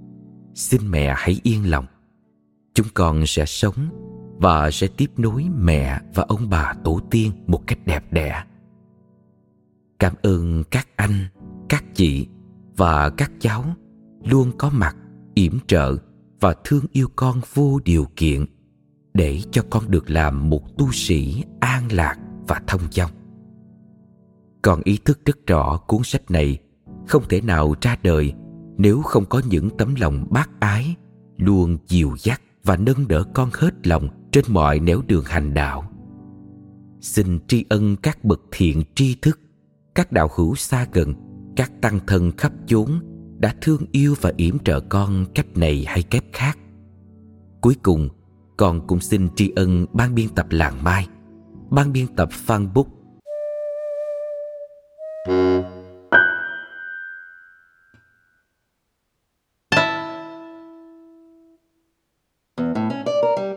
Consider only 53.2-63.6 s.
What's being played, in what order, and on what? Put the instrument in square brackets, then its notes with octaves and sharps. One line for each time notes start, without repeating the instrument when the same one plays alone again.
[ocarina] D5
D#5
[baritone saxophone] F#2
[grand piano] F#6 G6
[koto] E4 A5
[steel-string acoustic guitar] E2
A2
C#4
D5
A#4
G3